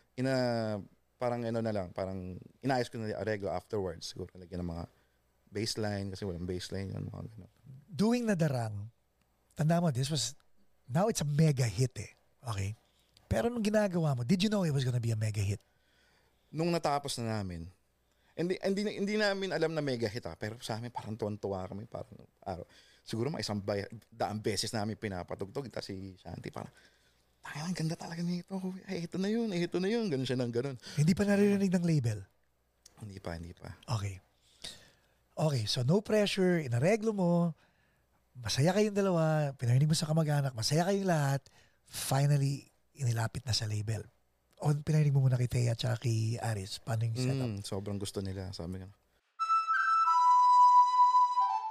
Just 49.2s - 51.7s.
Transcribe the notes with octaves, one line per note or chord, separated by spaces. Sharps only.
E6
G6
E6
B5
G5
A5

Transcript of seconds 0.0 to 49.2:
ina, parang ano na lang, parang inayos ko na yung arreglo afterwards. Siguro lagyan ng mga baseline, kasi walang baseline yun, mga ganun. Doing na darang, tanda mo, this was, now it's a mega hit eh. Okay? Pero nung ginagawa mo, did you know it was gonna be a mega hit? Nung natapos na namin, hindi, hindi, hindi namin alam na mega hit ha, pero sa amin parang tuwan-tuwa kami. Parang, araw. Siguro mga isang bay, daang beses namin pinapatugtog. Tapos si Shanti parang, ang ganda talaga nito. Ay, ito na yun, ay, ito na yun. Ganun siya ng ganun. Hindi pa naririnig ng label. Hindi pa, hindi pa. Okay. Okay, so no pressure, inareglo mo, masaya kayong dalawa, pinarinig mo sa kamag-anak, masaya kayong lahat, finally, inilapit na sa label. O pinarinig mo muna kay Thea at kay Aris, paano yung setup? Mm, sobrang gusto nila. Sabi nga,